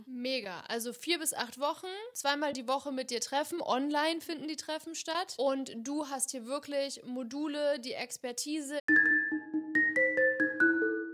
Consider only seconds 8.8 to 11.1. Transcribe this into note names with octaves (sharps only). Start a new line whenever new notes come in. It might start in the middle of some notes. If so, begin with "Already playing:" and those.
D#4 A6
G#6
D#4 A6
D#4
D#4
D#4 A#6
C5 B6
C5 A6
D#4 G#6
E4 F#6
A4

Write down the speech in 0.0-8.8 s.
Mega. Also vier bis acht Wochen, zweimal die Woche mit dir treffen. Online finden die Treffen statt. Und du hast hier wirklich Module, die Expertise.